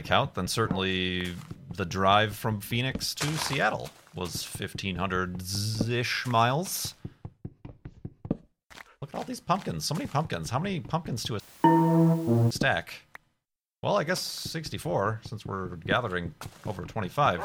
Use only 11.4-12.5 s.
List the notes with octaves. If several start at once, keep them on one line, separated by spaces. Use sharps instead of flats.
E3 E4
A#2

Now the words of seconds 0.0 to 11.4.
count, then certainly the drive from Phoenix to Seattle was 1500 ish miles. Look at all these pumpkins. So many pumpkins. How many pumpkins to a